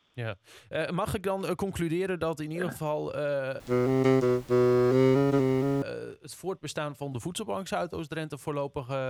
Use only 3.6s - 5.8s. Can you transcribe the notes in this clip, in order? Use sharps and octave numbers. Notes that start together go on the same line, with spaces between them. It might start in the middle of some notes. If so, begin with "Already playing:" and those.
B2
C3
C3
B2
B2
C3
C#3
C#3
C3
C#3